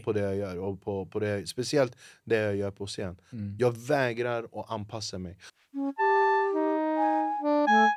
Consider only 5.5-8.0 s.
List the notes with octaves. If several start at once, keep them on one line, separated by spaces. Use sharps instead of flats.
C#4
G4 A5
D#4
G#5
D4
A3 G#5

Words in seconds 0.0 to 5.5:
på det jag gör. Och på, på det, speciellt det jag gör på scen. Jag vägrar att anpassa mig.